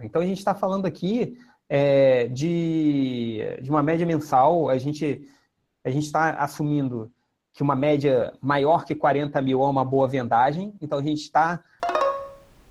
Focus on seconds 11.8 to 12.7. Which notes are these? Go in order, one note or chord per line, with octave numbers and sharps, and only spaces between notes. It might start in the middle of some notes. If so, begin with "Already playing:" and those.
F5
F#4
D#5
C#5